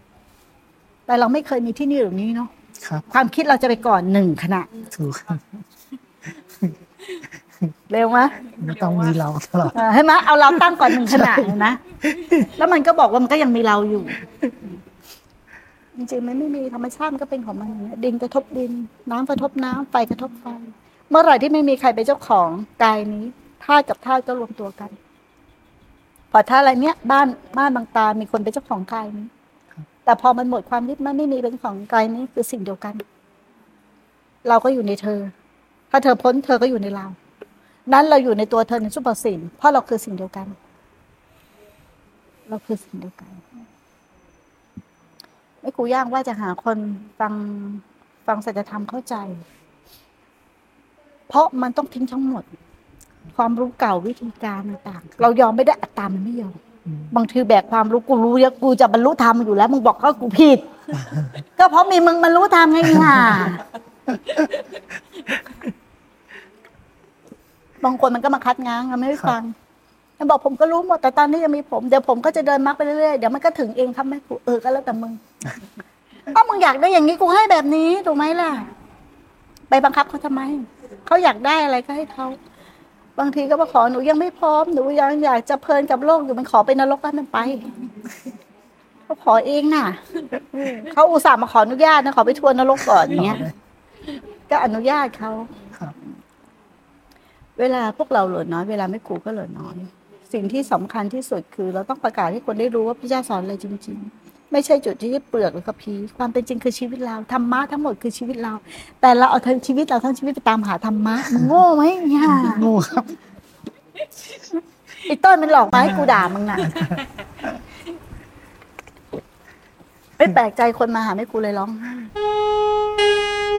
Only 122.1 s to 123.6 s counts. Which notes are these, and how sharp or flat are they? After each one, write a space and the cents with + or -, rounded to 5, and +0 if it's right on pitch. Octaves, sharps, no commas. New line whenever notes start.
G#4 +25
G#4 -15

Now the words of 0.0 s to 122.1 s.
แต่เราไม่เคยมีที่นี่หรือนี้เนาะครับ ความคิดเราจะไปก่อนหนึ่งขณะถูกครับเร็วไหมไม่ต้องมีเราตลอดอ่าให้ไหมเอาเราตั้งก่อนหนึ่งขณะเลยนะแล้วมันก็บอกว่ามันก็ยังมีเราอยู่จริงๆมันไม่มีธรรมชาติมันก็เป็นของมันอย่างเงี้ยดินกระทบดินน้ำกระทบน้ำไฟกระทบไฟเมื่อไหร่ที่ไม่มีใครเป็นเจ้าของกายนี้ธาตุกับธาตุก็รวมตัวกันพอธาตุอะไรเนี้ยบ้านบ้านบางตา มีคนเป็นเจ้าของกายนี้แต่พอมันหมดความยึดมั่นไม่มีเป็นของกายนี้คือสิ่งเดียวกันเราก็อยู่ในเธอถ้าเธอพ้นเธอก็อยู่ในเรานั้นเราอยู่ในตัวเธอในสุปสิ่งเพราะเราคือสิ่งเดียวกันเราคือสิ่งเดียวกันไม่ครูย่างว่าจะหาคนฟังฟังสัจธรรมเข้าใจเพราะมันต้องทิ้งทั้งหมดความรู้เก่าวิธีการต่างๆเรายอมไม่ได้อัตตามันไม่ยอมอืมบางทีแบกความรู้กูรู้เยอะกูจะบรรลุธรรมอยู่แล้ว มึงบอกก็กูผิดก็เพราะมีมึงบรรลุธรรมไงอีห่าบางคนมันก็มาคัดง้างมันไม่ได้ฟังมันบอกผมก็รู้หมดแต่ตอนนี้ยังมีผม เดี๋ยวผมก็จะเดินมรรคไปเรื่อยๆเดี๋ยวมันก็ถึงเองครับแม่ครูเออก็แล้วแต่มึงเอ้ามึงอยากได้อย่างนี้กูให้แบบนี้ถูกไหมล่ะไปบังคับเขาทำไมเขาอยากได้อะไรก็ให้เขาบางทีก็มาขอหนูยังไม่พร้อมหนูยังอยากจะเพลินกับโลกอยู่มันขอไปนรกก็ให้มันไปเขาขอเองน่ะเขาอุตส่าห์มาขออนุญาตนะขอไปทัวร์นรกก่อนอย่างเงี้ยก็อนุญาตเขาครับเวลาพวกเราเหลือน้อยเวลาไม่ครูก็เหลือน้อยสิ่งที่สำคัญที่สุดคือ เราต้องประกาศให้คนได้รู้ว่าพระเจ้าสอนอะไรจริง ๆ ไม่ใช่จุดที่เปลือกหรือกระพีร์ความเป็นจริงคือชีวิตเราธรรมะทั้งหมดคือชีวิตเราแต่เราเอาทั้งชีวิตเราทั้งชีวิตไปตามหาธรรมะมึงโง่ไหมเนี่ยงูครับไอ้ต้นมันหลอกมาให้กูด่ามึงน่ะไม่แปลกใจคนมาหาไม่กูเลยร้องไห้